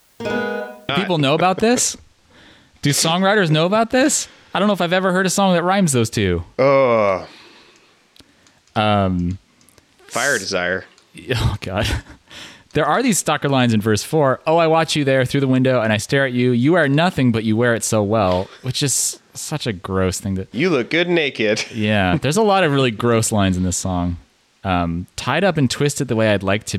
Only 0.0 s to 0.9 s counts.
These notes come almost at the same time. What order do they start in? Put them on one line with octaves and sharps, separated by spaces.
A#3 G#3 B3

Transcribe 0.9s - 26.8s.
not. people know about this? Do songwriters know about this? I don't know if I've ever heard a song that rhymes those two. Oh, Um, fire desire. oh god there are these stalker lines in verse 4 oh i watch you there through the window and i stare at you you are nothing but you wear it so well which is such a gross thing that You look good naked. yeah there's a lot of really gross lines in this song um, tied up and twisted the way i'd like to